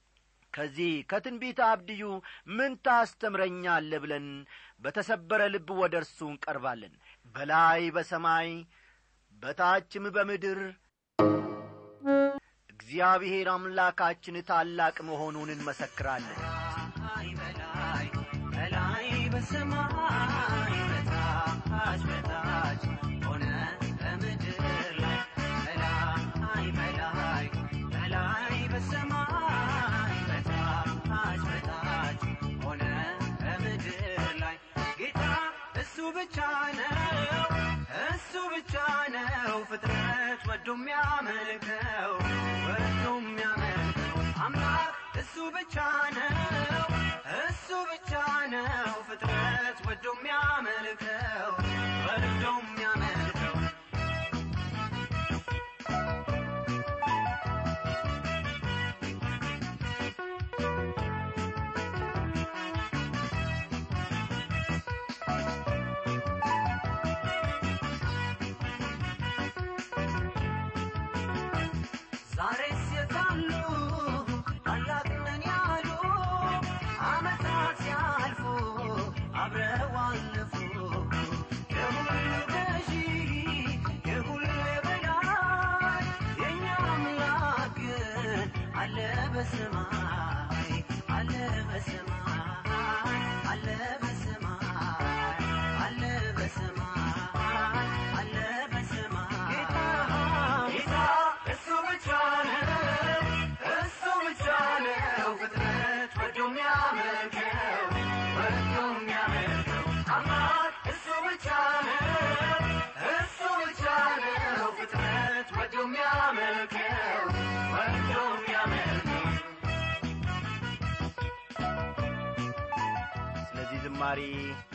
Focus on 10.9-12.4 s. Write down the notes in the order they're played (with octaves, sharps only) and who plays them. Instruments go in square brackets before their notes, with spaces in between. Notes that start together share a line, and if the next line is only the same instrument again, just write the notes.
[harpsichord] G#2
[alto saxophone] C#4